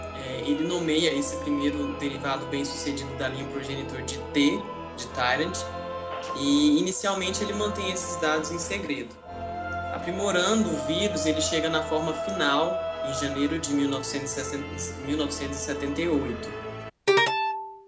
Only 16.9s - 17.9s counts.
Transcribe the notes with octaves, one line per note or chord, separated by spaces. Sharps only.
G4
A#4
A5